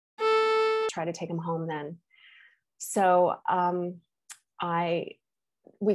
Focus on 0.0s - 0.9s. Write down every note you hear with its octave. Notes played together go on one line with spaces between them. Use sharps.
A4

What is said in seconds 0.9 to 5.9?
try to take him home then? So um, I we